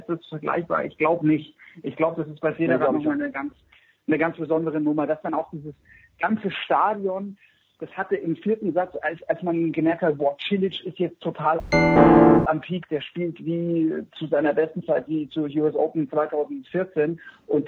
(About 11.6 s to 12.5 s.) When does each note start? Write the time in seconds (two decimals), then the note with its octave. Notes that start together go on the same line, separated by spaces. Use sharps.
11.72 E2 D4 C7
11.96 E2 A#2 D3 E3 F3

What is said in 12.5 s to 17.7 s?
am Peak, der spielt wie zu seiner besten Zeit, wie zu US Open 2014 und